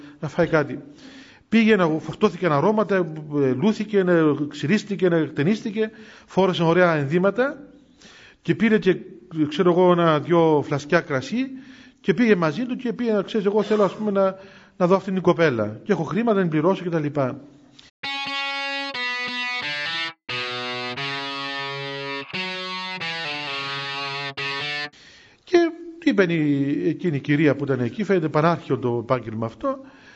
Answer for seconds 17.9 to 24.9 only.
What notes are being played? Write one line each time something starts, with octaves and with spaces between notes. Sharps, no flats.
C#4
C#4
B3
B3
D3
E3
B2
C#3
F#3
E3
D3
C#3
C#3
D3